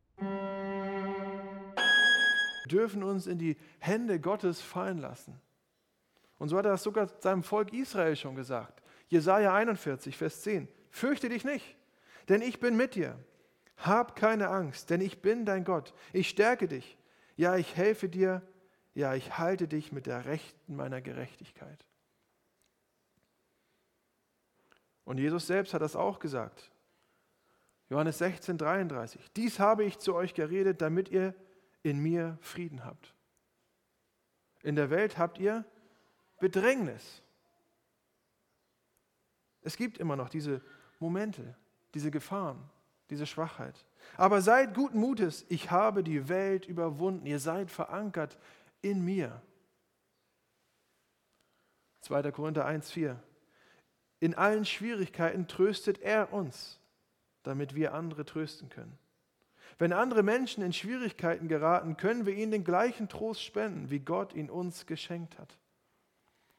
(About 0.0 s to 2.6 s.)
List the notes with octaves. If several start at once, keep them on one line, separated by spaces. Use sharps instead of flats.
G3
G#6